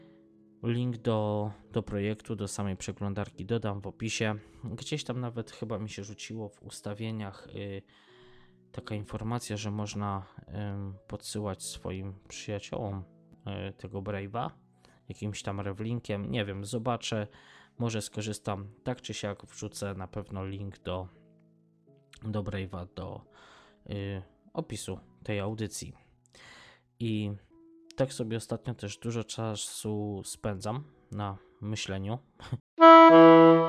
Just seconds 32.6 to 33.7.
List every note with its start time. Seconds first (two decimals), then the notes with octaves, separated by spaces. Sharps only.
32.81 E4
33.11 E3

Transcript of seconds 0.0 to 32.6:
Link do, do projektu, do samej przeglądarki dodam w opisie. Gdzieś tam nawet chyba mi się rzuciło w ustawieniach yy, taka informacja, że można podsyłać swoim przyjaciołom yy, tego Brave'a jakimś tam rewlinkiem. Nie wiem, zobaczę. Może skorzystam. Tak czy siak wrzucę na pewno link do, do Brave'a do y, opisu tej audycji. I tak sobie ostatnio też dużo czasu spędzam na myśleniu,